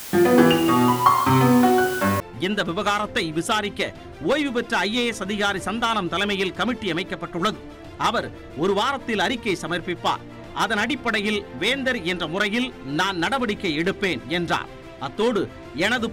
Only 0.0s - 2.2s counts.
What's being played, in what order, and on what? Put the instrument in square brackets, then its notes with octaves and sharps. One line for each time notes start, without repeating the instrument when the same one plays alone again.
[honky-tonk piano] F3
B3
E3
F7
B2
B5
C6
C3
B3
F#4
F#6
G2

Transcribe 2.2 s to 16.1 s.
இந்த விவகாரத்தை விசாரிக்க ஓய்வு பெற்ற ஐஏஎஸ் அதிகாரி சந்தானம் தலைமையில் கமிட்டி அமைக்கப்பட்டுள்ளது. அவர் ஒரு வாரத்தில் அறிக்கை சமர்ப்பிப்பார். அதன் அடிப்படையில் வேந்தர் என்ற முறையில் நான் நடவடிக்கை எடுப்பேன் என்றார். அத்தோடு எனது